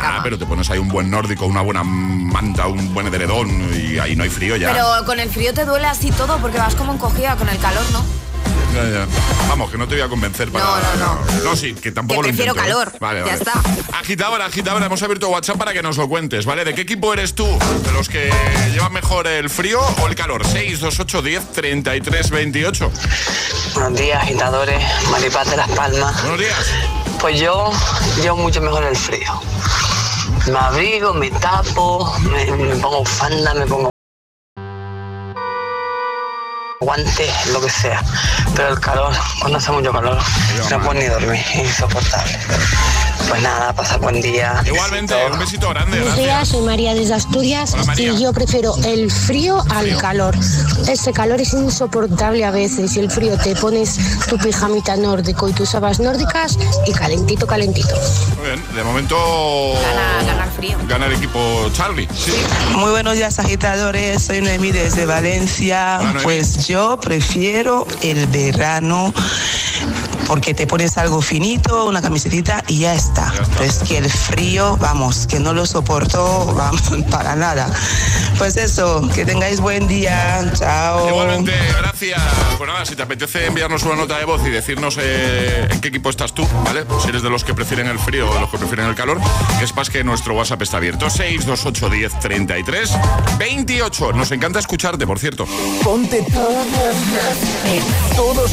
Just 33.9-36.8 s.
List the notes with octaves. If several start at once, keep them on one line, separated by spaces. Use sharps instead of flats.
G2
A#4 B4 D6